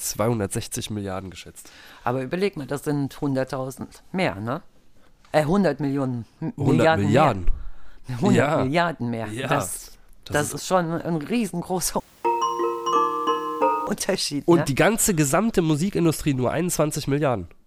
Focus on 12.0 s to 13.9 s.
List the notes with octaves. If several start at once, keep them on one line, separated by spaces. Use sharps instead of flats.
F4 A#4 A#5
C6
F4 A#4
C6
D#4 A#4 D6
D#4 A#4 C6
D4 A4 C5 A#5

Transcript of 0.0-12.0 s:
260 Milliarden geschätzt. Aber überleg mal, das sind 100.000 mehr, ne? Äh, 100 Millionen. M 100 Milliarden. Milliarden. Mehr. 100 Ja. Milliarden mehr. Ja. Das, Das das, ist- schon ein riesengroßer